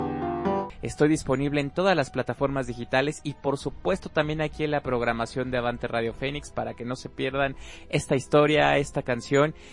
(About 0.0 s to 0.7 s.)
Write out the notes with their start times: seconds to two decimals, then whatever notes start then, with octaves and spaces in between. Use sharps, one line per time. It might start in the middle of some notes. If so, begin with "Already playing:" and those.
Already playing: E2 D3 G4
0.22 F4
0.45 G3